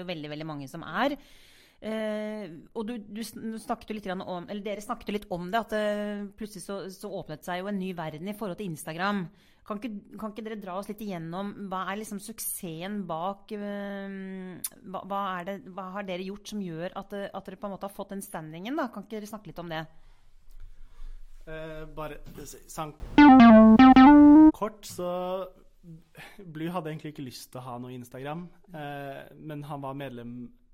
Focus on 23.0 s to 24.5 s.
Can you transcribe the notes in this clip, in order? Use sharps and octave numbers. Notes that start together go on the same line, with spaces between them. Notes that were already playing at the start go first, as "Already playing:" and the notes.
D4
C4
A#3
A3
C4
C4
D4
D#4